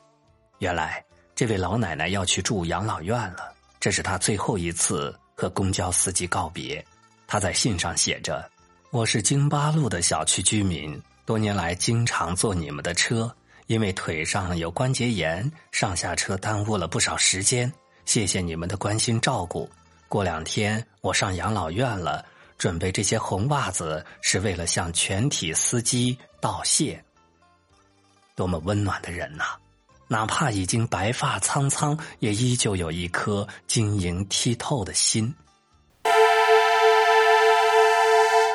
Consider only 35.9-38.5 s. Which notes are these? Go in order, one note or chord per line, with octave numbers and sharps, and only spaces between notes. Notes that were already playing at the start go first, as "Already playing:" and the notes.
A4 F5 G5 A5 B5